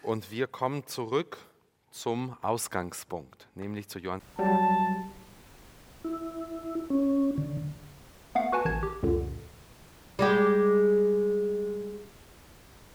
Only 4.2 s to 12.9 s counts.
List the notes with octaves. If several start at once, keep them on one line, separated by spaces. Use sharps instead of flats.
F#3 G3 A5
E4
C#4
D3
A3 B3 F5 F#5
F#4 B4 F#5 G#5 A5
A1 D#3 A5 G#6
G4
C#2 F#2 A#2 D3
G3 G#3 G4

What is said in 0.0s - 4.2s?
Und wir kommen zurück zum Ausgangspunkt, nämlich zu Johann